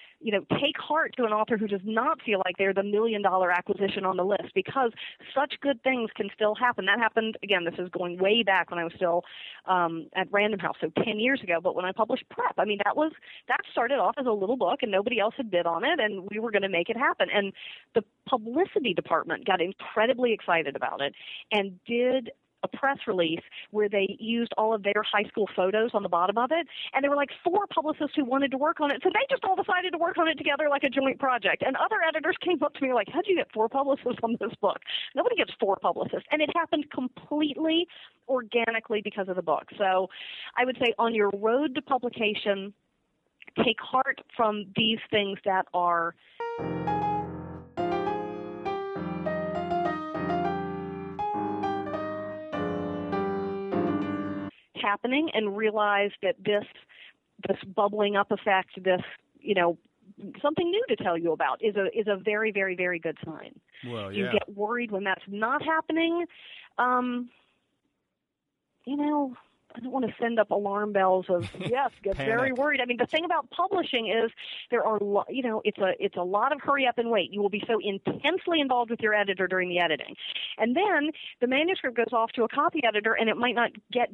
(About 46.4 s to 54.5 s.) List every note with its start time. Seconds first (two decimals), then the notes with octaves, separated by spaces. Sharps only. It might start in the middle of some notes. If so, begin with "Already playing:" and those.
Already playing: A#4 A#5
46.58 F1 F2 C3 D#3
46.87 G#4 G#5
47.02 G#4 G#5
47.77 A#1 G#2 F3 G#3 F4 F5
47.91 G4 G5
48.06 G#4 G#5
48.66 G4 G5
48.96 F2 D#3 G3
49.25 D#4 D#5
49.55 F4 F5
49.70 F4 F5
49.85 D#4 D#5
50.14 F2 D3 G3 D#4 D#5
50.29 F4 F5
50.45 G4 G5
51.19 G#4 G#5
51.34 G#1 G#2 G3
51.63 G4 G5
51.86 D5
51.93 D#4 D#5
52.53 G1 F2 D3 G#3 D4 D5
53.12 G3 G4
53.72 G#1 G2 D#3 F3 G#3 F4
53.87 D4
54.02 D4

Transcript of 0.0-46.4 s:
you know, take heart to an author who does not feel like they're the million dollar acquisition on the list because such good things can still happen. That happened, again, this is going way back when I was still um, at Random House, so 10 years ago. But when I published Prep, I mean, that was, that started off as a little book and nobody else had bid on it and we were going to make it happen. And the publicity department got incredibly excited about it and did a press release where they used all of their high school photos on the bottom of it. And there were like four publicists who wanted to work on it. So they just all decided to work on it together like a joint project. And other editors came up to me like, how'd you get four publicists on this book? Nobody gets four publicists. And it happened completely organically because of the book. So I would say on your road to publication, take heart from these things that are